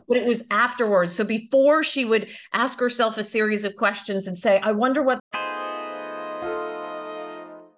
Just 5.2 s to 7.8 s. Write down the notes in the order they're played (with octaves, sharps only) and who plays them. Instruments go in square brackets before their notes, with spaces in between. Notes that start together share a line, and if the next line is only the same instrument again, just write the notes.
[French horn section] F3 A3 D#4 [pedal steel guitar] B3 G#4 C5 [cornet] D#5
[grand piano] F4 A4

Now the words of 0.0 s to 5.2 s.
But it was afterwards. So before she would ask herself a series of questions and say, I wonder what